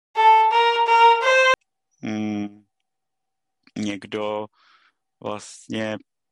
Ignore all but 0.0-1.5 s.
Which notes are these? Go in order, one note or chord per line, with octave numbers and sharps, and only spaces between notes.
A4
A#4
A#4
C5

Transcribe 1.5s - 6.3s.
hmm, někdo vlastně